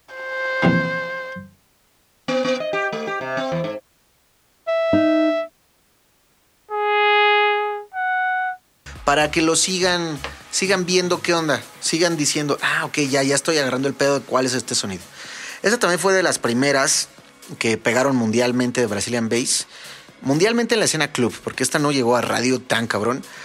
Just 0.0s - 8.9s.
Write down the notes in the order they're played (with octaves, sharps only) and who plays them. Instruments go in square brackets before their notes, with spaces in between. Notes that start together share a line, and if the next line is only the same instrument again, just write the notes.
[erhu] C5
[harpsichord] A#1 C3 E3
[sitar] B3
B3
D#5
G4
A3
G4
C3
C4
E2
G#2
[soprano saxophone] E5
[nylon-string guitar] D#4
[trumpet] G#4
F#5